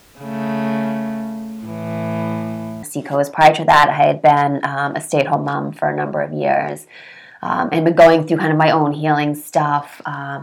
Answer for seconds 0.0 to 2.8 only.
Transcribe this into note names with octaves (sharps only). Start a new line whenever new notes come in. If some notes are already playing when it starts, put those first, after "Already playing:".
C#3 A3
A2 E3